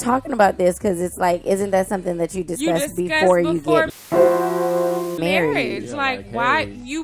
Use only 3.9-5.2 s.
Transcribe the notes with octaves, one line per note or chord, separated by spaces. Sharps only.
F3 E4 F#4 C5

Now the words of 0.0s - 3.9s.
talking about this because it's like, isn't that something that you discuss You discussed before, you get